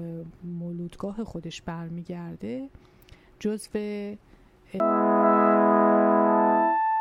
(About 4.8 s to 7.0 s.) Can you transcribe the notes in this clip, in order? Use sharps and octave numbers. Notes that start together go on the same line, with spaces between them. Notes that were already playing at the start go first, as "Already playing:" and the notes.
Already playing: G#3 B3 E4 E5
E5
D#5
A5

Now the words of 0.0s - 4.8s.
مولودگاه خودش برمیگرده جزو